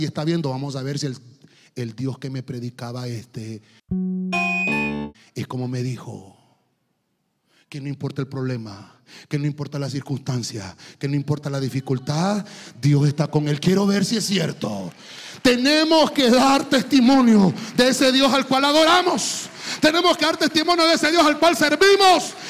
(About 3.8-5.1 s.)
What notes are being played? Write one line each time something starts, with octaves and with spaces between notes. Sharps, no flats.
F#3
F4 G5 D#7
D2 A5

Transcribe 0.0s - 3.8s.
está viendo, vamos a ver si el, el Dios que me predicaba este